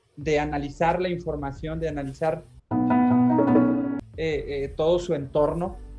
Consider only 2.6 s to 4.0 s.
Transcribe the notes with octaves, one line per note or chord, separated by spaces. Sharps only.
B1 B3
B3
B2 B3
D#4
C#4
B1 B3
C#4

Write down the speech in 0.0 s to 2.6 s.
de analizar la información, de analizar